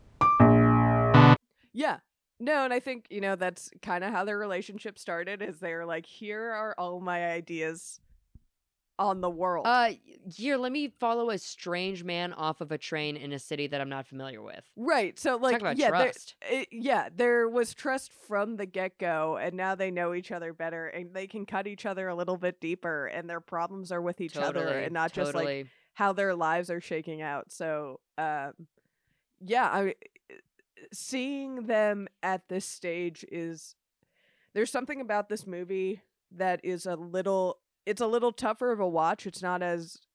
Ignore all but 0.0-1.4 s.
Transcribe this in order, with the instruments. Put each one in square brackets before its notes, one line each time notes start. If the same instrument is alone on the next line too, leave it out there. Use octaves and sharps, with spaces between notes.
[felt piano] D6
A#1
[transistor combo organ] B2 D3